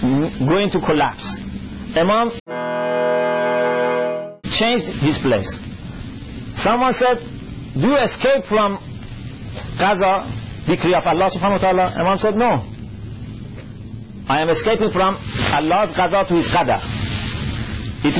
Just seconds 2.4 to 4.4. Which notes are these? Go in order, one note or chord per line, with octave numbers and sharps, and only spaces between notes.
B2 E3 G#3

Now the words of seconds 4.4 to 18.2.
changed his place. Someone said, "Do you escape from Qada, decree of Allah subhanahu wa taala?" Imam said, "No. I am escaping from Allah's Qada to His Qadar." It